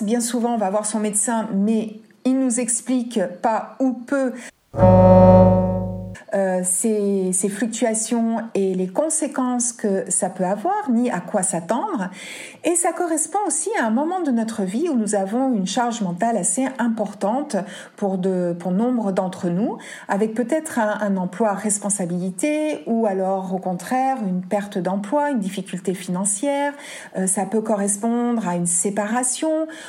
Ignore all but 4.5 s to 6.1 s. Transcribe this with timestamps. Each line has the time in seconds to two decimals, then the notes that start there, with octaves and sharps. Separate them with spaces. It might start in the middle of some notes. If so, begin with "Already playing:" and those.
4.74 G#1 F#3